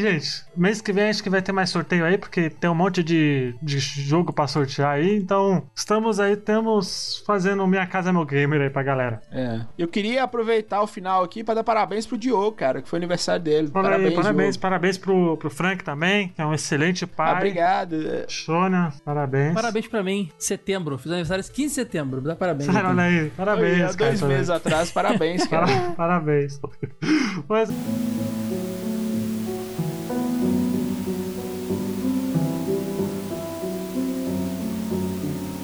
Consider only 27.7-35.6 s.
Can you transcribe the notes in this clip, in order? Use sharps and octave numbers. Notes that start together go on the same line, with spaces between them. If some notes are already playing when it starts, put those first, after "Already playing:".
Already playing: A2 E3 B3
A2
A2
F#3
A3
A2
F#4
E3
B3
F#2
G2
F#3
B3
G2
C4
E3
G3
G2
E4
F#3
C4
F#2
A3
F#2
D3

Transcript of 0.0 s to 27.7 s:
gente. Mês que vem acho que vai ter mais sorteio aí, porque tem um monte de, de jogo pra sortear aí. Então, estamos aí, temos fazendo Minha Casa Meu Gamer aí pra galera. É. Eu queria aproveitar o final aqui pra dar parabéns pro Diogo, cara, que foi aniversário dele. Parabéns, parabéns, Diogo. parabéns pro, pro Frank também, que é um excelente pai. Obrigado. É, Shona, parabéns. Parabéns pra mim. Setembro. Fiz aniversário 15 de setembro. Dá parabéns. Olha aqui. aí, parabéns. Há dois cara, meses atrás, parabéns, cara. Para- Parabéns. Mas